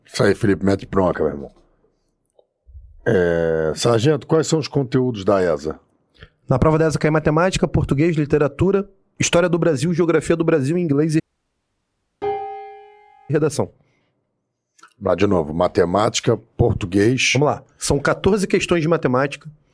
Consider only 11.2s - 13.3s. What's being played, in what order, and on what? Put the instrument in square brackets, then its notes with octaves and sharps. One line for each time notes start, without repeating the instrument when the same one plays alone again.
[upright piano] G#4 G5